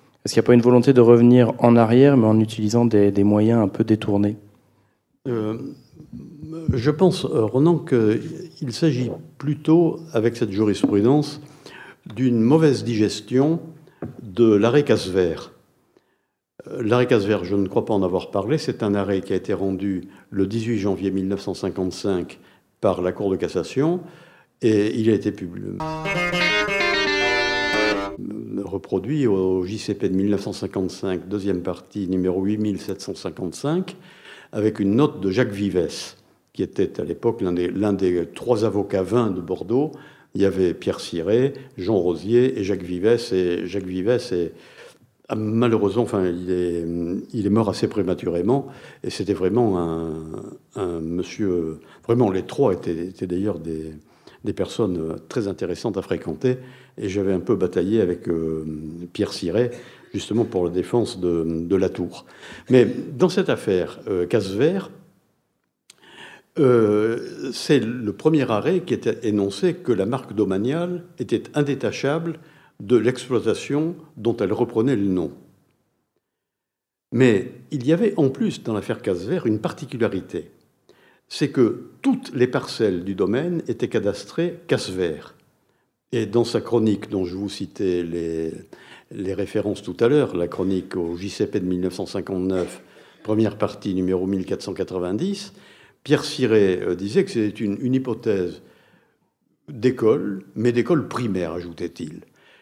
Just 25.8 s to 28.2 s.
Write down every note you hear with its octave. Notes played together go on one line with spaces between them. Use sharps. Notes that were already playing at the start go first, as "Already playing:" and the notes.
Already playing: D#3
G3
F3
F3
D#4
G#3
G3
F4
D#4
D4
A#2
G#2
G2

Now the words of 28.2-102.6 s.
reproduit au JCP de 1955, deuxième partie, numéro 8755, avec une note de Jacques Vivès, qui était à l'époque l'un des, des, trois avocats vins de Bordeaux. Il y avait Pierre Ciré, Jean Rosier et Jacques Vivès. Et Jacques Vivès est, ah, malheureusement, enfin, il est, il est mort assez prématurément. Et c'était vraiment un, monsieur. Vraiment, les trois étaient, d'ailleurs des, des, personnes très intéressantes à fréquenter. Et j'avais un peu bataillé avec euh, Pierre Ciré, justement pour la défense de, de, la tour. Mais dans cette affaire, euh, Casse-Vert, euh, c'est le premier arrêt qui était énoncé que la marque domaniale était indétachable de l'exploitation dont elle reprenait le nom. Mais il y avait en plus dans l'affaire Casse-Vert une particularité, c'est que toutes les parcelles du domaine étaient cadastrées Casse-Vert. Et dans sa chronique dont je vous citais les, les références tout à l'heure, la chronique au JCP de 1959, première partie numéro 1490, Pierre Siret euh, disait que c'était une, hypothèse d'école, mais d'école primaire, ajoutait-il.